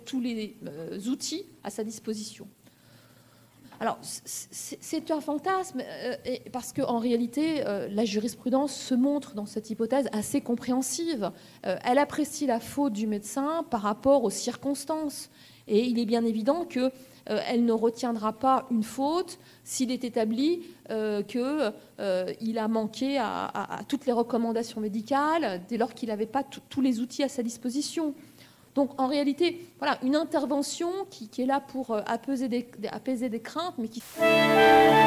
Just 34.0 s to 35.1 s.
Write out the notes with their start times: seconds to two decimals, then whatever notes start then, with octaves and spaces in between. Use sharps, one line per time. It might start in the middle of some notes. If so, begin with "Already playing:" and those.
34.19 D3 A3 E4 A4 E5
34.55 G5
34.91 A5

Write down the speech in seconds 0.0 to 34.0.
tous les outils à sa disposition. Alors, c'est un fantasme, euh, parce qu'en réalité, euh, la jurisprudence se montre dans cette hypothèse assez compréhensive. Euh, elle apprécie la faute du médecin par rapport aux circonstances. Et il est bien évident qu'elle ne retiendra pas une faute s'il est établi qu'il a manqué à, toutes les recommandations médicales dès lors qu'il n'avait pas tous les outils à sa disposition. Donc en réalité, voilà, une intervention qui, est là pour euh, apaiser des, craintes, mais qui,